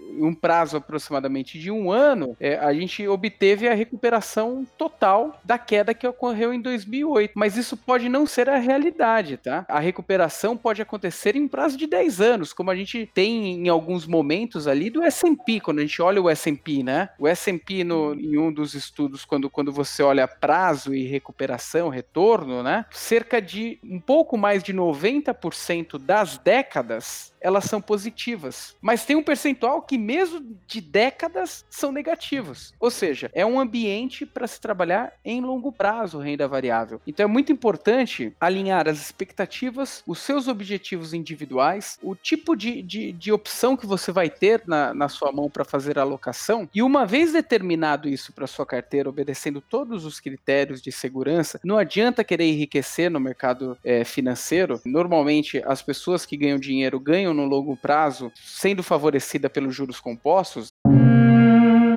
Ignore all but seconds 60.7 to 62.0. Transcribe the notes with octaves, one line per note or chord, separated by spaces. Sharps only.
C#3
C3 A#3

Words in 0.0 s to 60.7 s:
um prazo aproximadamente de um ano, é, a gente obteve a recuperação total da queda que ocorreu em 2008. Mas isso pode não ser a realidade, tá? A recuperação pode acontecer em prazo de 10 anos, como a gente tem em alguns momentos ali do S&P, quando a gente olha o S&P, né? O S&P em um dos estudos, quando, quando você olha prazo e recuperação, retorno, né? Cerca de um pouco mais de 90% das décadas elas são positivas. Mas tem um percentual que, mesmo de décadas, são negativos. Ou seja, é um ambiente para se trabalhar em longo prazo, renda variável. Então é muito importante alinhar as expectativas, os seus objetivos individuais, o tipo de, de, de opção que você vai ter na, na sua mão para fazer a alocação. E uma vez determinado isso para sua carteira, obedecendo todos os critérios de segurança, não adianta querer enriquecer no mercado é, financeiro. Normalmente, as pessoas que ganham dinheiro ganham no longo prazo, sendo favorecida pelos juros compostos,